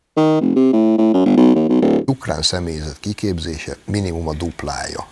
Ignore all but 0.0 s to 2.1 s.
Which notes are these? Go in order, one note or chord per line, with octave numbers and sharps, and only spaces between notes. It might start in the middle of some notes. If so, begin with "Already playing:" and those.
D#3
F1
C3
A2
A2
F#2
G1
B1
D#2
B1
D1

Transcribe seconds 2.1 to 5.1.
ukrán személyzet kiképzése minimum a duplája